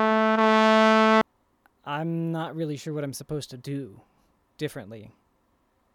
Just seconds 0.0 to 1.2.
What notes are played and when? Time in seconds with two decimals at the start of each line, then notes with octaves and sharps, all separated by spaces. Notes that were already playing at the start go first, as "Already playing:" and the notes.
Already playing: A3
0.37 A3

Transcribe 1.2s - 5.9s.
I'm not really sure what I'm supposed to do differently.